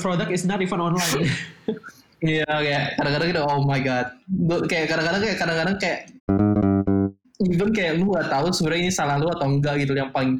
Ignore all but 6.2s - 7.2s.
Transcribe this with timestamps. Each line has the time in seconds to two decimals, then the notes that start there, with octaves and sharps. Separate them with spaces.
6.29 G2
6.39 G#2
6.56 G#2
6.63 G2
6.87 G2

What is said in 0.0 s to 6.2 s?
product is not even online. Iya kayak kadang-kadang gitu oh my god. Kayak kadang-kadang kayak kadang-kadang kayak